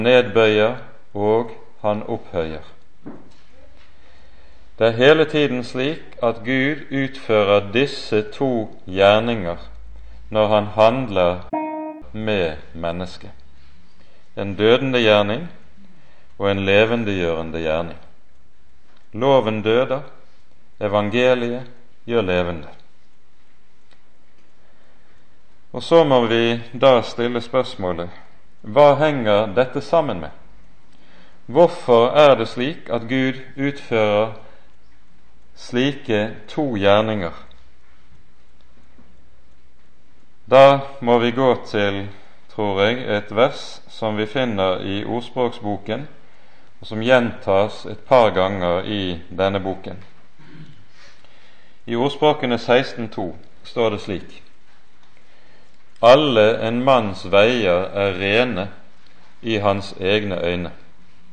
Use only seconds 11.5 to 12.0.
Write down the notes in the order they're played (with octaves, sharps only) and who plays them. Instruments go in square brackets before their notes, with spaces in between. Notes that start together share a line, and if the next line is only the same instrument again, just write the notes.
[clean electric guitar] D#4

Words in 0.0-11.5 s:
nedbøyer og han opphøyer. Det er hele tiden slik at Gud utfører disse to gjerninger når han handler